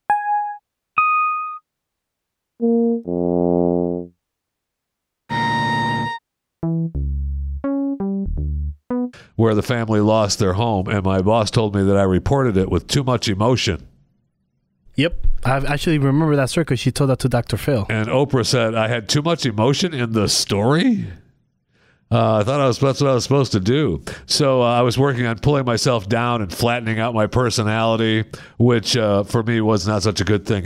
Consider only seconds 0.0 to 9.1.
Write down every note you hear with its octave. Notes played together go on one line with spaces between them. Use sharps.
G#5
D#6
A#3
F2
D2 A#2 A#5
E3
C#2
C#4
G3
D#1
D2
B3